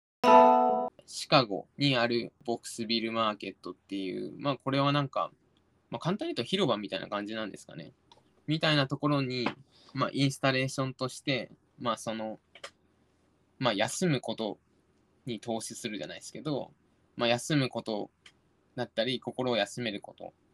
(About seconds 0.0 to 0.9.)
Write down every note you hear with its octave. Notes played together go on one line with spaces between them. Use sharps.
B3 A4 E5 F#5 B5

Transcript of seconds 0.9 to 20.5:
シカゴにあるボックスビルマーケットっていう、まあこれはなんか、まあ簡単に言うと広場みたいな感じなんですかね。みたいなところに、まあインスタレーションとして、まあその、まあ休むことに投資するじゃないですけど、まあ休むことだったり、心を休めること